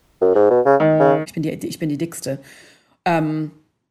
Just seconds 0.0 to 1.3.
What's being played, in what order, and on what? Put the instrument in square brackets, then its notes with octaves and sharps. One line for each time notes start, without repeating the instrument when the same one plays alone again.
[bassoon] F#2
G#2
B2
C#3
[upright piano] D#3
[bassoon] C#3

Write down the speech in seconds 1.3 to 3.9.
Ich bin die, ich bin die dickste. Ähm,